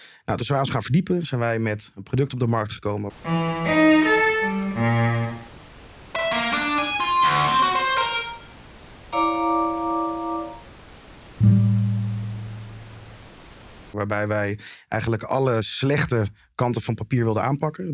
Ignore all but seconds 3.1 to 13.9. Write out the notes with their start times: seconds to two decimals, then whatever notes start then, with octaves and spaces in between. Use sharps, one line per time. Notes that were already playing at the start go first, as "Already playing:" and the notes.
3.24 E3
3.65 D#4
4.05 A4
4.42 G3
4.74 A#2
6.16 E5
6.32 A#3
6.53 D4
6.78 G#5
7.00 F4
7.24 D2
7.48 C4
7.62 F#4
7.75 C5
7.98 A#4
9.12 E4 C#5 D5 F5 A#5 D6
11.40 A2 G3